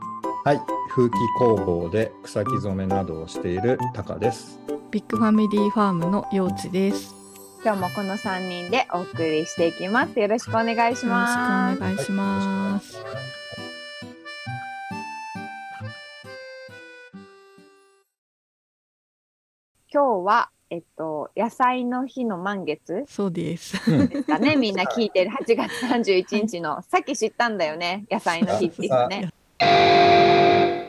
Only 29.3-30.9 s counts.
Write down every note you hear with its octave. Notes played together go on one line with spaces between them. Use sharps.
F4 G4 A4 B4 F5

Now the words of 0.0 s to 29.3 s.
はい、風紀工房で草木染めなどをしているタカです。ビッグファミリーファームの幼稚です。よ今日もこの3人でお送りしていきます。よろしくお願いしろしくおます。願いします。今日は、えっと、野菜の日の満月そうです。ですかね。みんな聞いてる8月31日の、さっき知ったんだよね。野菜の日っていうのね。